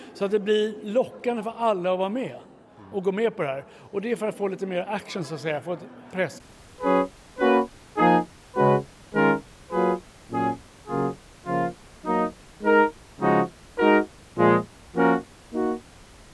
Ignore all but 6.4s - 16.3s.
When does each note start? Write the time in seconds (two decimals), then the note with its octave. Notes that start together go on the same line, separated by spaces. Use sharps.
6.80 F#3 C#4 G#4 B4
7.39 A#3 C#4 F#4 B4
7.97 F3 A#3 D#4 G#4
8.55 C#3 G#3 C#4 F#4 B4
9.13 D#3 G#3 C#4 F4 A#4
9.71 F#3 A#3 F4 G#4 B4
10.30 A#2 F#3 C#4 G#4
10.87 C#3 F#3 A#3 F4 G#4
11.46 C#3 F3 A#3 F4
12.04 F#3 A#3 D#4
12.62 G#3 D#4 A#4
13.19 C#3 F3 G#3 D#4 F#4
13.78 G#3 D#4 F#4 A#4
14.36 A#2 F3 G#3
14.94 F3 A#3 C#4 F#4 A#4
15.52 A#3 D#4 F#4